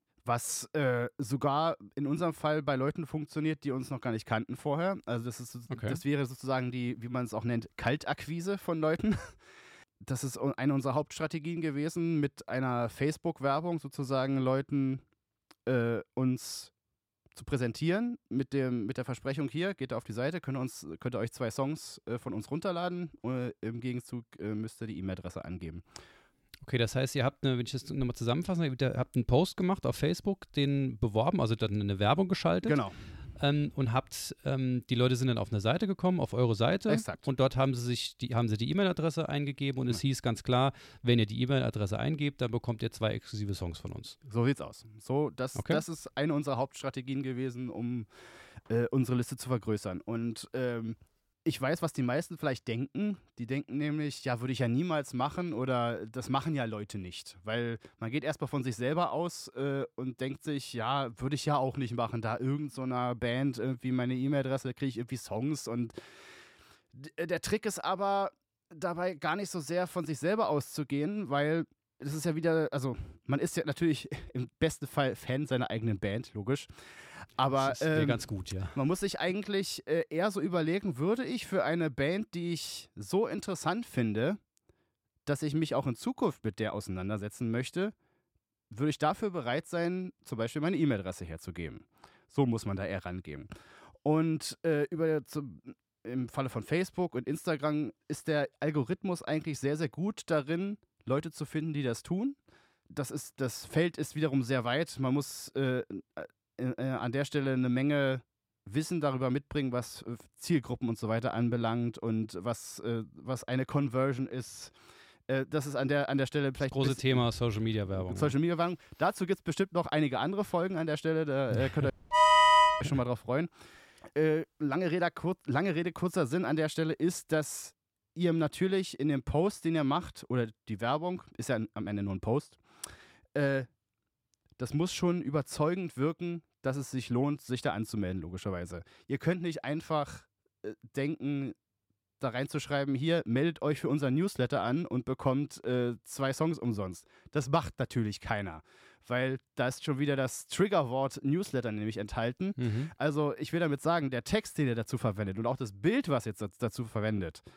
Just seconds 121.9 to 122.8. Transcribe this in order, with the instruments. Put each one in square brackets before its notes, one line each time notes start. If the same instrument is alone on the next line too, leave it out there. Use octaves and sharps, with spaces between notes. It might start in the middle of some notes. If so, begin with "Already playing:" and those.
[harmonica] D#5 B5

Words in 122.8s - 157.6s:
euch schon mal drauf freuen. Lange, Rede, kur lange Rede, kurzer Sinn an der Stelle ist, dass ihr natürlich in dem Post, den ihr macht, oder die Werbung, ist ja am Ende nur ein Post, äh, das muss schon überzeugend wirken, dass es sich lohnt, sich da anzumelden, logischerweise. Ihr könnt nicht einfach äh, denken, da reinzuschreiben, hier, meldet euch für unseren Newsletter an und bekommt äh, zwei Songs umsonst. Das macht natürlich keiner, weil da ist schon wieder das Triggerwort Newsletter nämlich enthalten. Mhm. Also ich will damit sagen, der Text, den ihr dazu verwendet und auch das Bild, was ihr jetzt dazu verwendet,